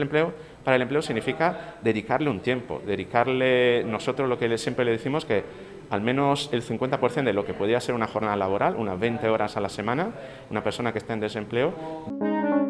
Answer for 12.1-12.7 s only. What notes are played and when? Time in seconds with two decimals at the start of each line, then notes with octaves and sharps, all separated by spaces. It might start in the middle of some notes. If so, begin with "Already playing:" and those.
Already playing: G#3 C#4
12.21 G#3 D#4
12.42 D4
12.52 C#4